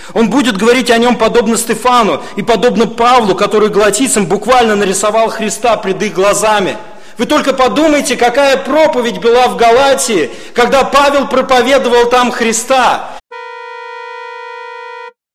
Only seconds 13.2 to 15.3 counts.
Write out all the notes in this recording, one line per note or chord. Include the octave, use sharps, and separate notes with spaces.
A#4 B4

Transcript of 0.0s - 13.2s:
Он будет говорить о нем подобно Стефану и подобно Павлу, который галатийцам буквально нарисовал Христа пред их глазами. Вы только подумайте, какая проповедь была в Галатии, когда Павел проповедовал там Христа.